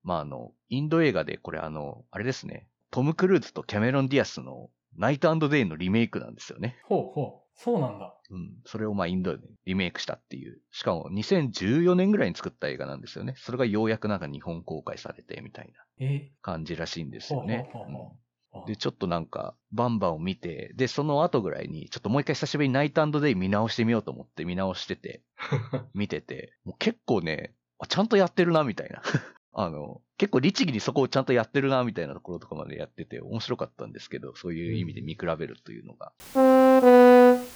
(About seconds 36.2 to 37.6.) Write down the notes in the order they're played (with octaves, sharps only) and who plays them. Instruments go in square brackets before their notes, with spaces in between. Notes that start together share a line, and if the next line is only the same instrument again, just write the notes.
[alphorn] C4
B3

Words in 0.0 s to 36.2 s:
まああの、インド映画でこれあの、あれですね、トム・クルーズとキャメロン・ディアスのナイトデイのリメイクなんですよね。ほうほう。そうなんだ。うん。それをまあインドでリメイクしたっていう。しかも2014年ぐらいに作った映画なんですよね。それがようやくなんか日本公開されてみたいなえ？感じらしいんですよね。ほうほうほうほううんで、ちょっとなんか、バンバンを見て、で、その後ぐらいに、ちょっともう一回久しぶりにナイトデイ見直してみようと思って見直してて、見てて、もう結構ね、あちゃんとやってるな、みたいな。あの、結構律儀にそこをちゃんとやってるな、みたいなところとかまでやってて面白かったんですけど、そういう意味で見比べるというのが。